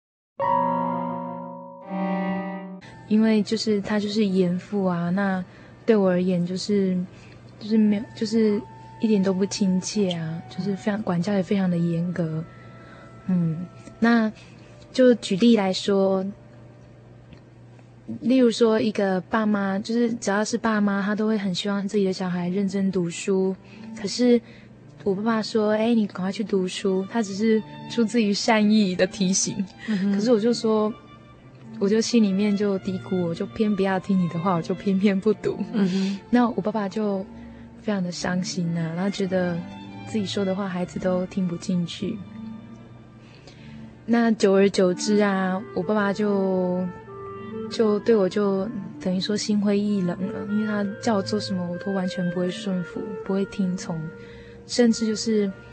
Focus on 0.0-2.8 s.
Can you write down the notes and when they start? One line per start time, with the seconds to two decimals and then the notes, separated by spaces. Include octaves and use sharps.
0.40 B2 F3 C#5 A#5 B5
1.85 F#3 G3 D#4